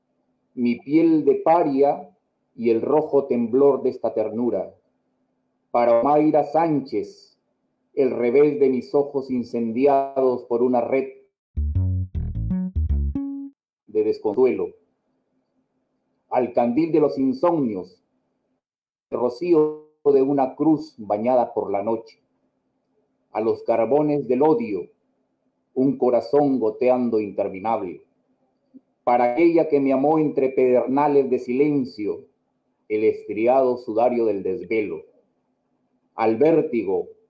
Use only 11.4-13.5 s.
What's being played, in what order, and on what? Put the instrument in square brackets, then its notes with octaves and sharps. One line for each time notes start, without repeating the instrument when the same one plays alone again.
[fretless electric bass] D2
F#2
D#1
A1
F#3
D#2
C#2
C#4